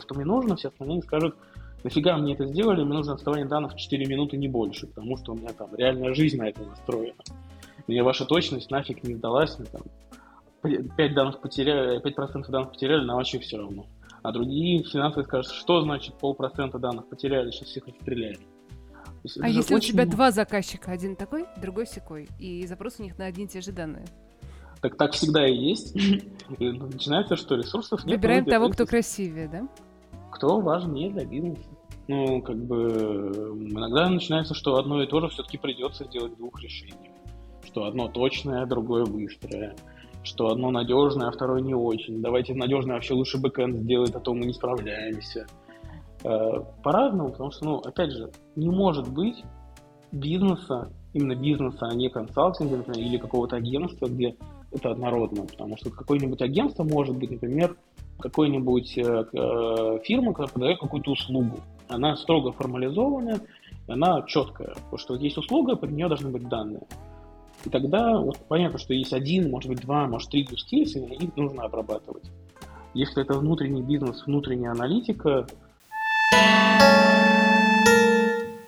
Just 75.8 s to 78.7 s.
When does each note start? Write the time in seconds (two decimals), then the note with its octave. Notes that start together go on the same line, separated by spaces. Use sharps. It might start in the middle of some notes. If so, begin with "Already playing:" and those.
75.94 A5
76.32 G3 A3 B4 E5
76.80 C#4
77.86 A#4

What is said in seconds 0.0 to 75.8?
что мне нужно, все остальные скажут, нафига мне это сделали, мне нужно отставание данных в 4 минуты, не больше, потому что у меня там реальная жизнь на это настроена. Мне ваша точность нафиг не сдалась, мне, там, 5, данных потеряли, 5% данных потеряли, нам вообще все равно. А другие финансовые скажут, что значит полпроцента данных потеряли, сейчас всех расстреляли. А если очень... у тебя два заказчика, один такой, другой секой, и запрос у них на одни и те же данные? Так так всегда и есть. Начинается, что ресурсов нет. Выбираем того, кто красивее, да? Кто важнее для бизнеса. Ну, как бы иногда начинается, что одно и то же все-таки придется сделать двух решений. Что одно точное, а другое быстрое что одно надежное, а второе не очень. Давайте надежное вообще лучше бэкэнд сделает, а то мы не справляемся. Э, по-разному, потому что, ну, опять же, не может быть бизнеса, именно бизнеса, а не консалтинга, например, или какого-то агентства, где это однородно, потому что какое-нибудь агентство может быть, например, какой-нибудь э, э, фирма, которая продает какую-то услугу. Она строго формализованная, она четкая, потому что есть услуга, под нее должны быть данные. И тогда вот понятно, что есть один, может быть, два, может, три use и их нужно обрабатывать. Если это внутренний бизнес, внутренняя аналитика,